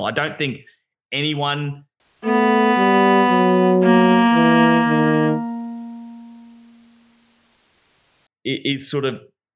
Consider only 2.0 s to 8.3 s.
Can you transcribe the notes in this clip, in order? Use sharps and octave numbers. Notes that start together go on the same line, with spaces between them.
A3 B3
G3
F#3
A#3
E3
D#3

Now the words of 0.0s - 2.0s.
I don't think anyone